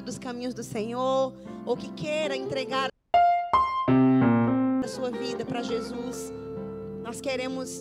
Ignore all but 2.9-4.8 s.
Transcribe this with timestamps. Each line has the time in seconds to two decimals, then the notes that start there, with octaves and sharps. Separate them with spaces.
3.14 F5
3.53 C6
3.88 C3
4.22 A#2
4.47 C4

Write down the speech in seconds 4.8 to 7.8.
a sua vida para Jesus? Nós queremos